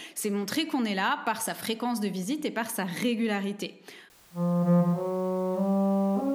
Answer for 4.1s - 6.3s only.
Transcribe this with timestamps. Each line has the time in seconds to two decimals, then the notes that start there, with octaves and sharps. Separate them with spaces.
4.34 F3
4.64 F3
4.83 F3
4.95 F#3
5.56 G3
6.18 C#4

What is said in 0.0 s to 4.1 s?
c'est montrer qu'on est là par sa fréquence de visite et par sa régularité.